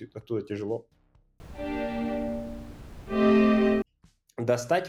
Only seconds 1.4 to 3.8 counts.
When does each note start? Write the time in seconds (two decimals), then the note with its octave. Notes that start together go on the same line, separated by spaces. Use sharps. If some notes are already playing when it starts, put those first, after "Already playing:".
1.56 A#3 D4 G4
3.12 A3 C4 G4 C5 D#5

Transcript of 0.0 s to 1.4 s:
оттуда тяжело